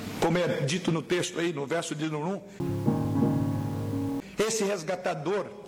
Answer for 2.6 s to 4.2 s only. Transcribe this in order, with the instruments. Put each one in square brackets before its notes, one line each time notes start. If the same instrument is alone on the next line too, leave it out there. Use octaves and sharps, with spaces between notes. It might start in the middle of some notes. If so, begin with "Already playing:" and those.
Already playing: [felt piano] C#3 F3
[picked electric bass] G#2
[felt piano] A#2 D#3 [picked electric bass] C#4
[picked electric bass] G#2
[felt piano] C#3
[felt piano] A#2 D#3 [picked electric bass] C#4
[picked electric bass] G#2
C#4
G#2
C#4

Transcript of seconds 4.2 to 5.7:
1, esse resgatador